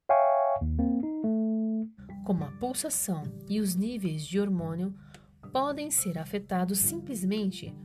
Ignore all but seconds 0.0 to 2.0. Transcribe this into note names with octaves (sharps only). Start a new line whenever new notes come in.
C#5 E5 F5 G5 G#5 C#6
D#2
A#3 C4
D#4
A3